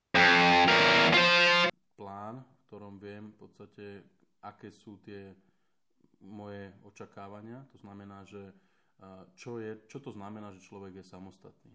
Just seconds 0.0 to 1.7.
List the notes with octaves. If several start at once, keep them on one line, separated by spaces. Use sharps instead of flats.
F2
E2 A#4
F4 C5